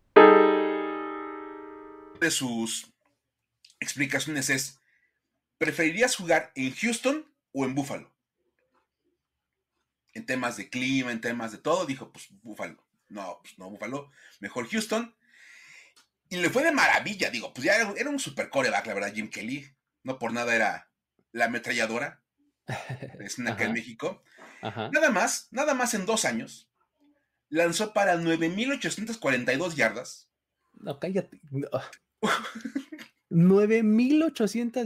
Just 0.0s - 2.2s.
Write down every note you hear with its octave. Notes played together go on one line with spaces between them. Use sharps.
G3 D#4 G#4 A4